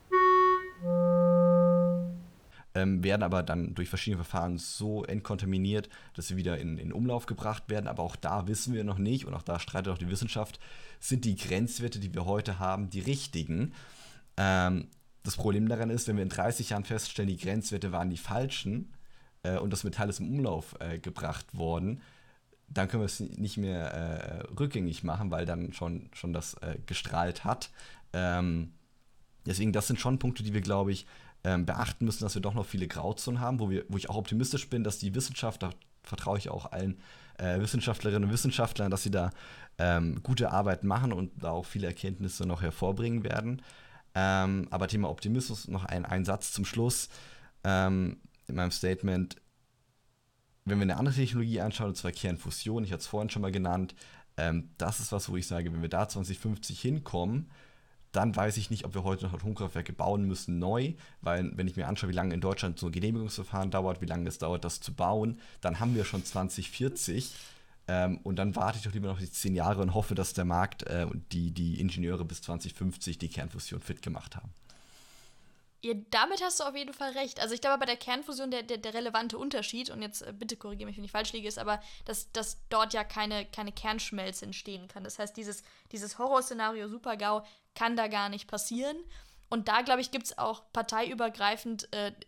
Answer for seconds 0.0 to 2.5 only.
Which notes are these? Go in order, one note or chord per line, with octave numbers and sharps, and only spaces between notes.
F#4
F3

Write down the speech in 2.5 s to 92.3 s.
ähm, werden aber dann durch verschiedene Verfahren so entkontaminiert, dass sie wieder in, in Umlauf gebracht werden. Aber auch da wissen wir noch nicht, und auch da streitet auch die Wissenschaft, sind die Grenzwerte, die wir heute haben, die richtigen. Ähm, das Problem daran ist, wenn wir in 30 Jahren feststellen, die Grenzwerte waren die falschen äh, und das Metall ist im Umlauf äh, gebracht worden, dann können wir es nicht mehr äh, rückgängig machen, weil dann schon, schon das äh, gestrahlt hat. Ähm, deswegen, das sind schon Punkte, die wir, glaube ich, ähm, beachten müssen, dass wir doch noch viele Grauzonen haben, wo, wir, wo ich auch optimistisch bin, dass die Wissenschaft, da vertraue ich auch allen äh, Wissenschaftlerinnen und Wissenschaftlern, dass sie da ähm, gute Arbeit machen und da auch viele Erkenntnisse noch hervorbringen werden. Ähm, aber Thema Optimismus, noch ein, ein Satz zum Schluss ähm, in meinem Statement. Wenn wir eine andere Technologie anschauen, und zwar Kernfusion, ich hatte es vorhin schon mal genannt, ähm, das ist was, wo ich sage, wenn wir da 2050 hinkommen, dann weiß ich nicht, ob wir heute noch Atomkraftwerke bauen müssen neu, weil wenn ich mir anschaue, wie lange in Deutschland so ein Genehmigungsverfahren dauert, wie lange es dauert, das zu bauen, dann haben wir schon 2040 ähm, und dann warte ich doch lieber noch die zehn Jahre und hoffe, dass der Markt äh, und die, die Ingenieure bis 2050 die Kernfusion fit gemacht haben. Ja, damit hast du auf jeden Fall recht. Also ich glaube, bei der Kernfusion der, der, der relevante Unterschied, und jetzt äh, bitte korrigiere mich, wenn ich falsch liege, ist aber, dass, dass dort ja keine, keine Kernschmelze entstehen kann. Das heißt, dieses, dieses Horrorszenario Super-GAU kann da gar nicht passieren. Und da, glaube ich, gibt es auch parteiübergreifend äh,